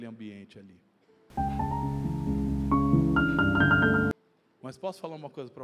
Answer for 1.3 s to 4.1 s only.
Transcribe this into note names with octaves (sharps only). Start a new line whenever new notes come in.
C#2 G5
G5
C#2 A5
A#5
C#3
E3
C#2
C#2
C#3 C#6
E3
D4 F6
G2 F6
F6
D3 G6
F6
A3 G6
F6